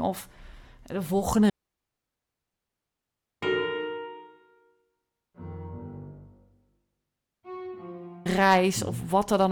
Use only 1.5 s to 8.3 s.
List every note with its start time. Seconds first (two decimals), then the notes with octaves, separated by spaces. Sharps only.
3.42 D#4 F#4 A4 A#4
5.35 F2 D#3
5.69 G1
7.45 F#4
7.77 F3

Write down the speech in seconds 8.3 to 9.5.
reis of wat er dan